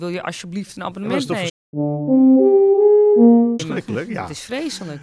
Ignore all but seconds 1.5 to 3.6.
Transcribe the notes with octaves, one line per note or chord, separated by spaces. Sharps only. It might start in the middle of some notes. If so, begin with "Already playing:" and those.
D3
C4
G4
G#4
A#3